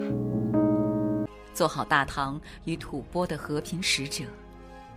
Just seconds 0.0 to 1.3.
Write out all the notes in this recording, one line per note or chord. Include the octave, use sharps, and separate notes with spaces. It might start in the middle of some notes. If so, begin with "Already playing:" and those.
Already playing: G#3 C#4
B1
A2
G#3 D#4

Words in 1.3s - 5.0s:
做好大唐与吐蕃的和平使者。